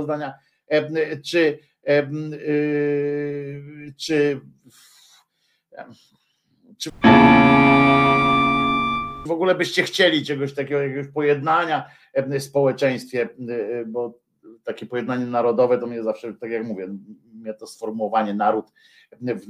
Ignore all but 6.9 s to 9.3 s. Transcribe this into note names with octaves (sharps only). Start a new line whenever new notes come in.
A#1 E2 C#3 C#4 E4 A5 D6